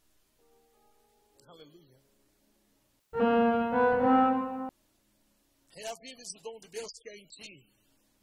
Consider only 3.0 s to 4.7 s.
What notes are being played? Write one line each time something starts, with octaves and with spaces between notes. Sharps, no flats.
A#3
B3
C4